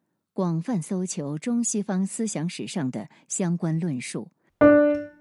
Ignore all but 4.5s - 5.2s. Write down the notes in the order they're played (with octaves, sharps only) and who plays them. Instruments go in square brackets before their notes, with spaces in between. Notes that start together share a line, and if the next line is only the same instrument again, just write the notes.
[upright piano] D4